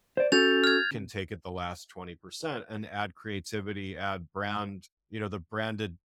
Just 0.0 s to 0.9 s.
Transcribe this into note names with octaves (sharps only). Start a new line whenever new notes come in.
C5 D5
C#4 F#4 A4 G6 A6 F7
F6 G#6